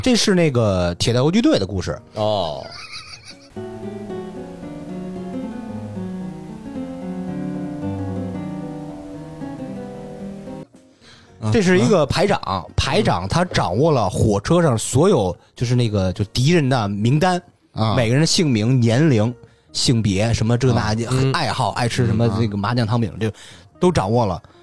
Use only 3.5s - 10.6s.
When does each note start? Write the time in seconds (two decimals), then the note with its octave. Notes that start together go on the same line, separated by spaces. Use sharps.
3.56 A2 F#4
3.83 G#3 G4
4.09 F3 F#4
4.35 B3 C#4
4.62 D#2 D4
4.89 F#3 F4
5.16 C#3 F4
5.33 C4
5.42 A3
5.51 B3
5.68 G#2
5.95 F#3
6.21 D#3
6.49 A3
6.65 C#4
6.75 F2 C4
7.02 F#3
7.28 D3
7.54 F2
7.82 G2 D4
7.98 C#4
8.07 F#3
8.16 C4
8.34 D#3 D4
8.61 B3
8.88 E2
9.14 D#3
9.40 C3 C#4
9.58 C4
9.67 G3
9.76 B3
9.94 D#2
10.20 G3
10.46 D#3 C4